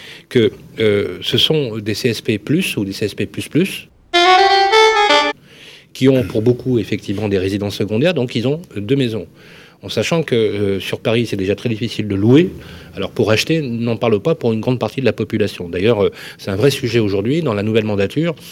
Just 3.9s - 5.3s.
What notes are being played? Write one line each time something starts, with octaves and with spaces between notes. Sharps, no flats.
F4
F#4
G4
G4
A4
G#4
D4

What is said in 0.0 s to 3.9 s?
que euh, ce sont des CSP ou des CSP